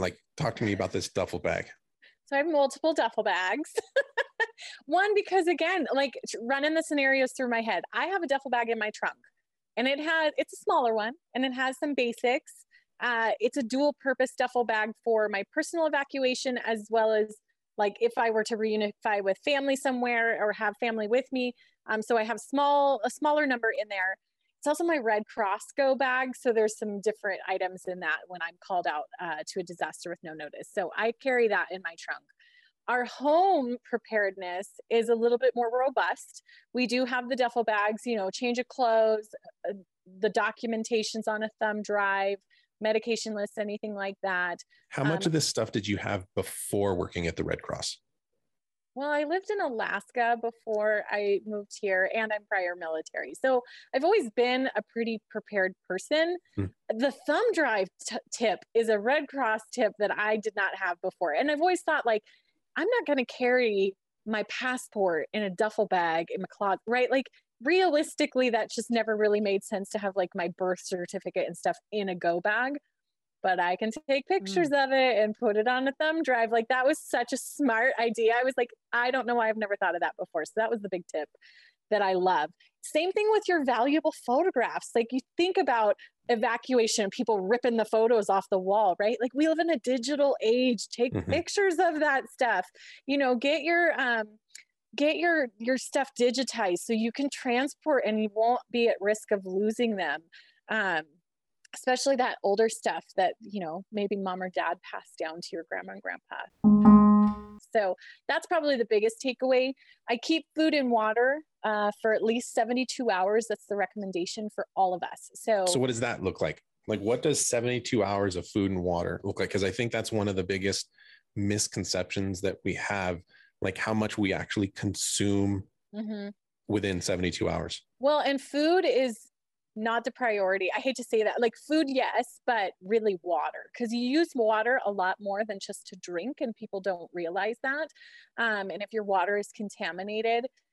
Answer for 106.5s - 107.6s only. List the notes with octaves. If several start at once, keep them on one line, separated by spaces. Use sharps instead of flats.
G#3
G#3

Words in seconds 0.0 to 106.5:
Like talk to me about this duffel bag. So I have multiple duffel bags. one because again, like running the scenarios through my head. I have a duffel bag in my trunk and it has it's a smaller one and it has some basics. Uh, it's a dual purpose duffel bag for my personal evacuation as well as like if I were to reunify with family somewhere or have family with me. Um, so I have small a smaller number in there. It's also my Red Cross go bag. So there's some different items in that when I'm called out uh, to a disaster with no notice. So I carry that in my trunk. Our home preparedness is a little bit more robust. We do have the duffel bags, you know, change of clothes, uh, the documentations on a thumb drive, medication lists, anything like that. How much um, of this stuff did you have before working at the Red Cross? Well, I lived in Alaska before I moved here, and I'm prior military. So I've always been a pretty prepared person. Hmm. The thumb drive t- tip is a Red Cross tip that I did not have before. And I've always thought, like, I'm not going to carry my passport in a duffel bag in my closet, right? Like, realistically, that just never really made sense to have like my birth certificate and stuff in a go bag. But I can take pictures mm. of it and put it on a thumb drive. Like that was such a smart idea. I was like, I don't know why I've never thought of that before. So that was the big tip that I love. Same thing with your valuable photographs. Like you think about evacuation, people ripping the photos off the wall, right? Like we live in a digital age. Take mm-hmm. pictures of that stuff. You know, get your um get your your stuff digitized so you can transport and you won't be at risk of losing them. Um, especially that older stuff that you know maybe mom or dad passed down to your grandma and grandpa.